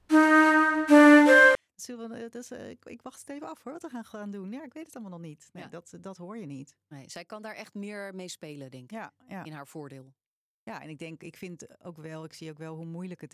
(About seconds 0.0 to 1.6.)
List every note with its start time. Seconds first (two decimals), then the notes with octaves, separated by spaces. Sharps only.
0.11 D#4
0.89 D4
1.27 C5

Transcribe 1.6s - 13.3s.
zullen we, ik, ik wacht het even af hoor, wat we gaan gaan doen. Ja, ik weet het allemaal nog niet. Nee, Ja. dat, dat hoor je niet. Nee, zij kan daar echt meer mee spelen, denk ik. Ja, ja. In haar voordeel. Ja, en ik denk, ik vind ook wel, ik zie ook wel hoe moeilijk het